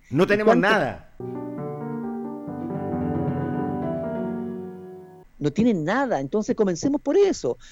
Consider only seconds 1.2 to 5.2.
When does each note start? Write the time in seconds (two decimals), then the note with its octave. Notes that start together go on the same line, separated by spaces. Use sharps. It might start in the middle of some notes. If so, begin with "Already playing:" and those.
Already playing: B2 F#3 G4
1.35 D4
1.58 D3
1.81 A#3
2.03 G4
2.24 D4
2.47 D3 B3
2.61 E3
2.70 D3 G3
2.88 E2 E3
3.01 D3
3.14 C#3 E3
3.27 D3
3.37 E3 B3
3.54 D3
3.59 G3
3.82 E3 E4
4.03 A#3
4.15 F#3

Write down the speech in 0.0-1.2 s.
No ¿Y tenemos cuánto- nada.